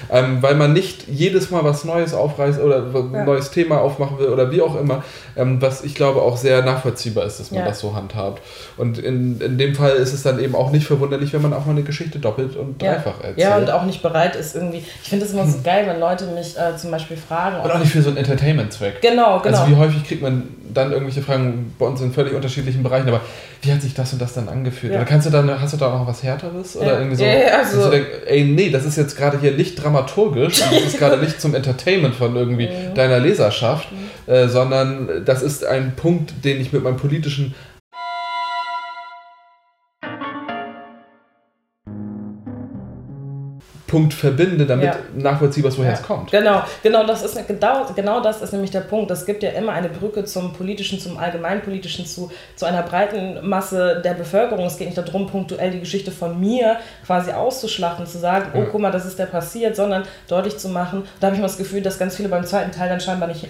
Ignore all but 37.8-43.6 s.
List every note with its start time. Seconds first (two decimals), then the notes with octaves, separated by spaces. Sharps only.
37.94 F5 B5
40.03 A#2 A#3 C4 D4 D#4
40.21 C#4 D4 E4 A4 C#5
40.35 D4
40.49 A#3 G#4 C#5 D5 F5
41.87 G#2 B2
42.46 D2 G#2 B3 C#4
42.73 D#1 B2 G3
43.09 C#3 C#4